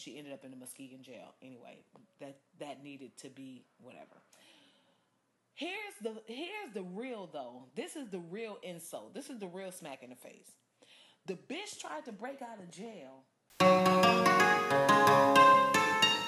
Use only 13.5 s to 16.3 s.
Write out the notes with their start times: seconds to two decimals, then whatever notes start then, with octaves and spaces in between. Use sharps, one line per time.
13.60 F#3
13.86 F#3
14.03 A#3
14.26 F#4
14.40 G#4
14.70 C#3
14.89 G#3
15.07 C#3
15.36 C5
15.74 A4
16.02 A#5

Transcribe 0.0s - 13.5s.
She ended up in the Muskegon jail. Anyway, that that needed to be whatever. Here's the here's the real though. This is the real insult. This is the real smack in the face. The bitch tried to break out of jail